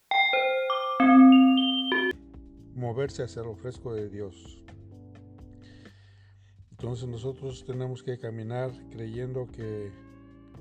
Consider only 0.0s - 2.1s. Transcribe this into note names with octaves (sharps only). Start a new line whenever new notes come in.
G5
C5
D6
C4
F7
G7
F#4